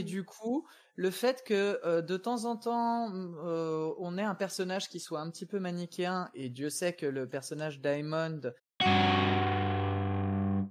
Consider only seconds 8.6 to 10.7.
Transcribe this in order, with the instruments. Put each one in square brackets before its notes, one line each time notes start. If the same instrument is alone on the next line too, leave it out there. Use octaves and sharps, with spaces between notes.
[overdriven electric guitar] G2 F#4